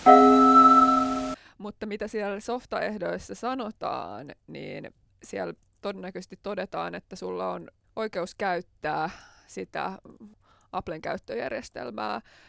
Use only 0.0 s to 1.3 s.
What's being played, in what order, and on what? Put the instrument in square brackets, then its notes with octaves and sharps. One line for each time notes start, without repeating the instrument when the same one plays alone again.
[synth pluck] C4 G#4 D#5 [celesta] F5 F#5 [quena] E6